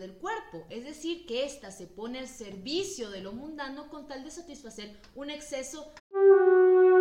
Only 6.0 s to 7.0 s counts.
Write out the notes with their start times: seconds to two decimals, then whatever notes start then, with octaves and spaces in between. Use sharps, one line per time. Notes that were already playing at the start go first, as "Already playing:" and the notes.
6.13 G4
6.32 F#4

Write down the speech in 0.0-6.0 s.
del cuerpo, es decir, que ésta se pone al servicio de lo mundano con tal de satisfacer un exceso